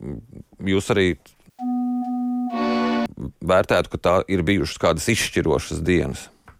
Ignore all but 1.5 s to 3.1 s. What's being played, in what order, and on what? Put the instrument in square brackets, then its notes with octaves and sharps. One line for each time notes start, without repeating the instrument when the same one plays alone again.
[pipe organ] B3
B3
[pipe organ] A#3 [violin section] D4 F#4 B4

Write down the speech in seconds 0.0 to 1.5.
jūs arī